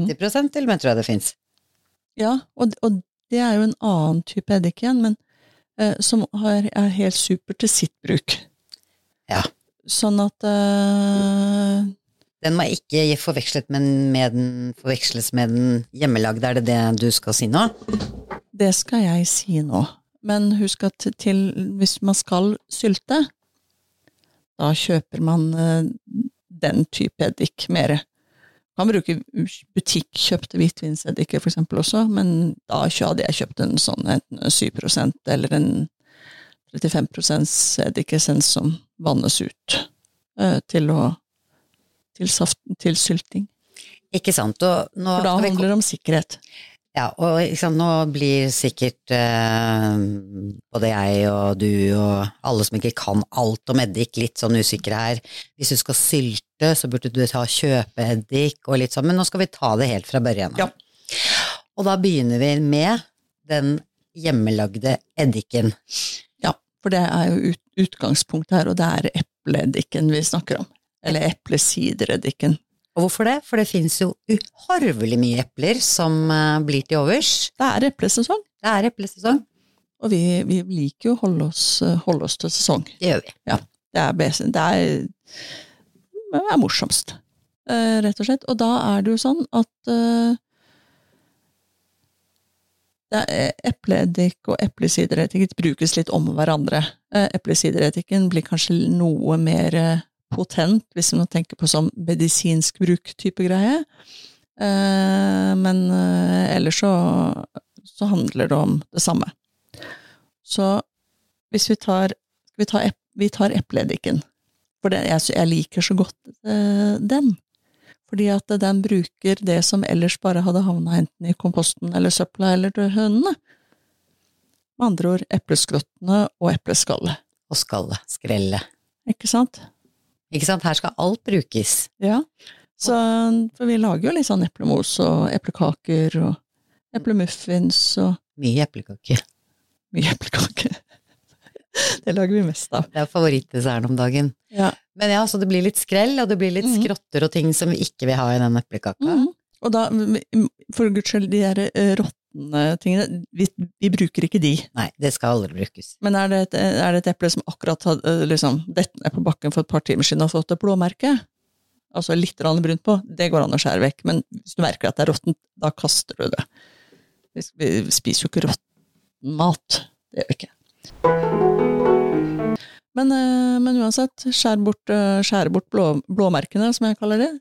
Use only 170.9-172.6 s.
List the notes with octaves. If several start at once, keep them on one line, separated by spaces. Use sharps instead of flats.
E3 B4
A4
G#3
F#4
B3 A4
B4
F#4 A4
D#3
A3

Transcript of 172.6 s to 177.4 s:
Men, eh, men uansett, skjær bort, skjær skjære bort blå, blåmerkene, som jeg kaller det.